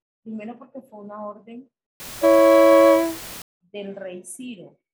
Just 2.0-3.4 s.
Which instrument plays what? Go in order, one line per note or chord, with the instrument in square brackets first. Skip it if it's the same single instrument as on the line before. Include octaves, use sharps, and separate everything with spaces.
[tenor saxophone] E4 [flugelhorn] C#5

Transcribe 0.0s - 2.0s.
primero porque fue una orden